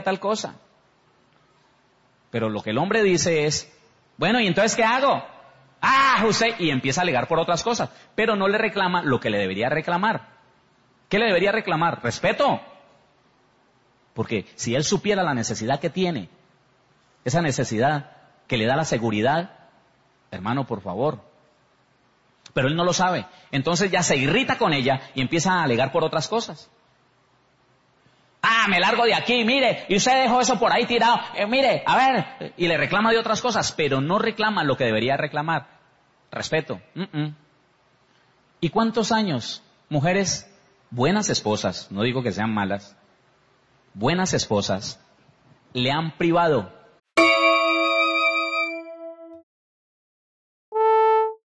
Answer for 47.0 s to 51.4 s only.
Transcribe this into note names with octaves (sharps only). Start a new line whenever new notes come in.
E4 C#5 D#6 D7
A4